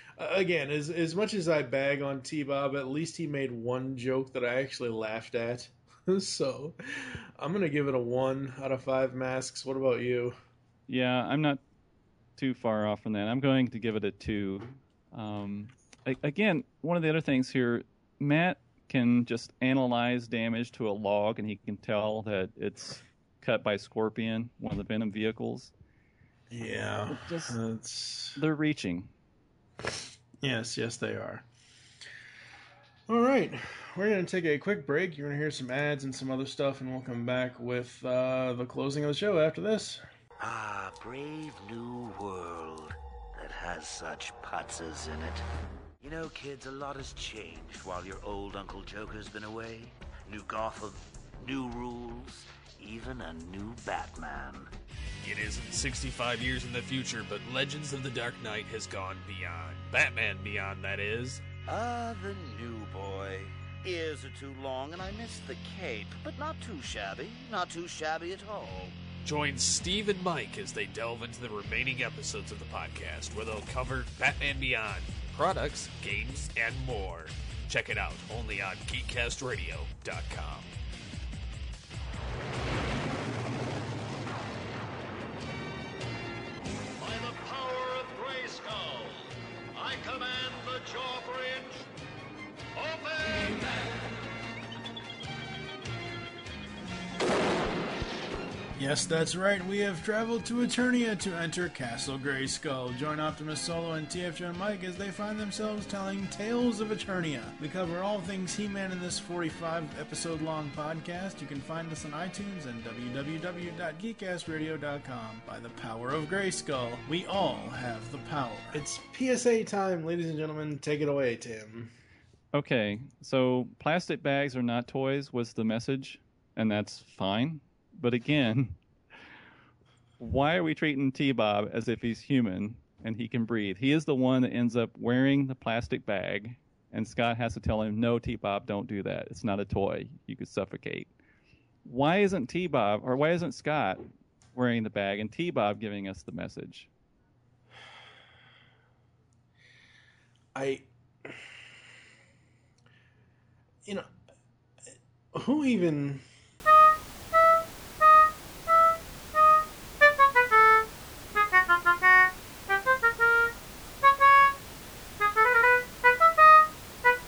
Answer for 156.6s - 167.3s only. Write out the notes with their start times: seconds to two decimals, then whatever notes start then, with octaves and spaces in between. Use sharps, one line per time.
156.67 D#5
157.34 E5
158.01 D#5
158.68 E5
159.36 D#5
160.01 D5
160.19 C#5
160.36 B4
160.51 A4
161.36 G#4
161.53 F#4
161.69 F4
161.86 F4
162.03 F#4
162.69 G4
162.86 C5
163.03 A#4
163.20 A#4
164.04 C#5
164.21 C#5
165.21 G#4
165.37 A4
165.45 B4
165.54 A#4
165.63 B4
166.04 B4
166.21 E5
166.38 D#5
167.05 B4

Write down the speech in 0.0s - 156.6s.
again, as as much as I bag on T Bob, at least he made one joke that I actually laughed at. so, I'm gonna give it a one out of five masks. What about you? Yeah, I'm not too far off from that. I'm going to give it a two. Um, a- again, one of the other things here, Matt can just analyze damage to a log, and he can tell that it's cut by Scorpion, one of the Venom vehicles. Yeah, just that's they're reaching. Yes, yes, they are. All right, we're going to take a quick break. You're going to hear some ads and some other stuff, and we'll come back with uh, the closing of the show after this. Ah, brave new world that has such putzes in it. You know, kids, a lot has changed while your old Uncle Joker's been away. New Gotham, new rules, even a new Batman. It isn't 65 years in the future, but Legends of the Dark Knight has gone beyond. Batman Beyond, that is. Ah, the new boy. Ears are too long and I miss the cape, but not too shabby. Not too shabby at all. Join Steve and Mike as they delve into the remaining episodes of the podcast, where they'll cover Batman Beyond, products, games, and more. Check it out only on GeekCastRadio.com. command the drawbridge. Open! Yes, that's right. We have traveled to Eternia to enter Castle Grayskull. Join Optimus Solo and TFJ Mike as they find themselves telling tales of Eternia. We cover all things He-Man in this 45 episode long podcast. You can find us on iTunes and www.geekcastradio.com. By the power of Grayskull, we all have the power. It's PSA time, ladies and gentlemen. Take it away, Tim. Okay, so plastic bags are not toys was the message, and that's fine. But again, why are we treating T Bob as if he's human and he can breathe? He is the one that ends up wearing the plastic bag, and Scott has to tell him, no, T Bob, don't do that. It's not a toy. You could suffocate. Why isn't T Bob, or why isn't Scott wearing the bag and T Bob giving us the message? I, you know, who even?